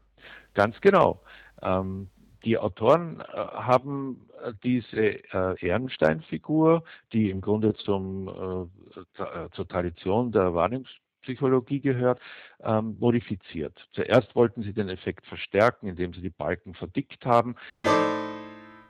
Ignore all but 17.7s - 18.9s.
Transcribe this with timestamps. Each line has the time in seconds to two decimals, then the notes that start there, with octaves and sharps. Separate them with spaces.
17.84 A2 D#4 A4 C5 D5 D6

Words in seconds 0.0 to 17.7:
Ganz genau. Ähm, die Autoren äh, haben äh, diese äh, Ehrenstein-Figur, die im Grunde zum, äh, äh zur Tradition der Wahrnehmungs Psychologie gehört, ähm, modifiziert. Zuerst wollten sie den Effekt verstärken, indem sie die Balken verdickt haben,